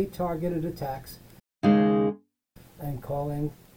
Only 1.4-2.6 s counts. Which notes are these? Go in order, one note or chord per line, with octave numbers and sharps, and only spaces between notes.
D#2 C#3 G#3 D#4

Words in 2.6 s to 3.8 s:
and calling